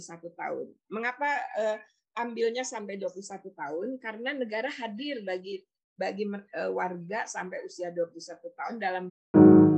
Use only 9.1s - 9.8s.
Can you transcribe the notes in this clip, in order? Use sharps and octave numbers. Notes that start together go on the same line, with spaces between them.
G#2 D#3 F#3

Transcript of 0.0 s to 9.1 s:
eh, tahun. Mengapa uh, ambilnya sampai 21 tahun? Karena negara hadir bagi bagi uh, warga sampai usia 21 tahun dalam